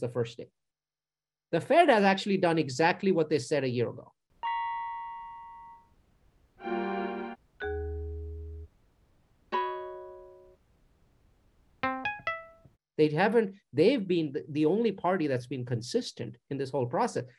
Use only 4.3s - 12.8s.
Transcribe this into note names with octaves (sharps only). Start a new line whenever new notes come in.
A#5 C#6 B6
G3 A#3 F4 F#4 F5 G5
D#2 G#4 F#6
F#4 C#5 D#5 B5
C4
G#5
E5